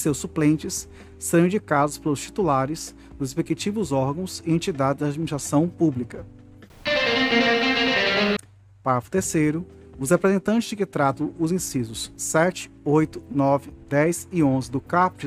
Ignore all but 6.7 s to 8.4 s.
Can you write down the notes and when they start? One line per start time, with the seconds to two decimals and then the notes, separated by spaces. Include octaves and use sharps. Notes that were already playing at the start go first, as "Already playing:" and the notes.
6.88 D4
6.97 C4
7.07 A#3
7.16 C4
7.32 A#3
7.41 C4
7.47 A#3
7.62 C4
7.77 A#3
7.87 C4
7.96 G3
8.06 G3
8.17 G#3